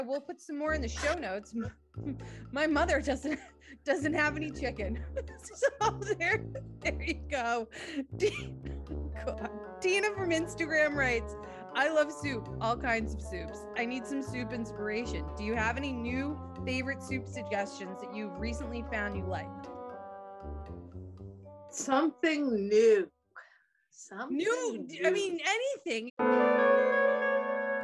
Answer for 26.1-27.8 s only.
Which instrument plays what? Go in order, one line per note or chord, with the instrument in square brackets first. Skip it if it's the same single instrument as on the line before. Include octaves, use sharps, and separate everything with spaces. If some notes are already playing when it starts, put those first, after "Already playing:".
[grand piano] A3 B3 [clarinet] C5
[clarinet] D5
C#5
C5
C#5
D5
C#5
C#5
C#5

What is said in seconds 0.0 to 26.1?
We'll put some more in the show notes. My mother doesn't doesn't have any chicken. so there, there you go. God. Tina from Instagram writes, I love soup, all kinds of soups. I need some soup inspiration. Do you have any new favorite soup suggestions that you've recently found you like? Something new. Something New, I mean, anything.